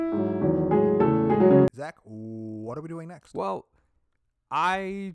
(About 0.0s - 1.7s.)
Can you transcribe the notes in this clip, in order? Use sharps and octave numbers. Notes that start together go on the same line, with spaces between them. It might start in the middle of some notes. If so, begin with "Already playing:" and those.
Already playing: E4
G#2 F#3
E2 D#3 F#3
A2 F#3 G#3 G#4
E2 C#3 E3 A3 A4
A2 G#3 G#4
F#3 F#4
C#3 C#4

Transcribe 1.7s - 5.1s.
Zach, what are we doing next? Well, I